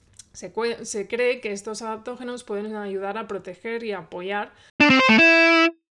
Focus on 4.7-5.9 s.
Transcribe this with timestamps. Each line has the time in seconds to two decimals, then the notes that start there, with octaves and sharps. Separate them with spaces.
4.80 D4
4.90 C4
4.99 C5
5.09 A3
5.18 E4